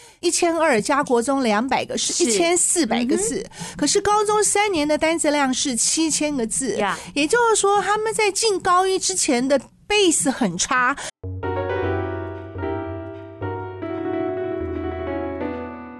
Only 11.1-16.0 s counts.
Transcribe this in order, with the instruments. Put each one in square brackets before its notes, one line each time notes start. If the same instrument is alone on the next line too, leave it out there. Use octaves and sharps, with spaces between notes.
[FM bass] F#2
[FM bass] F#2 [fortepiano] F#4 A#4
[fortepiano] A#4 C#5
G4 B4
F#4
[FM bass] F#2 [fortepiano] E4 G4
[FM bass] G2
F#2
[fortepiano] A#4
[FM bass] E2 [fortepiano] E4 G4
[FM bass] G2
F#2
G2
[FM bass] G2 [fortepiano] F#4 A#4
[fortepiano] E4
F#4
E4
F#4
E4
F#4
E4
F#4
E4
F#4
[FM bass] E2 [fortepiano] E4
[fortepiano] F#4
E4
F#4
E4
F#4
C#4 E4
B3 D4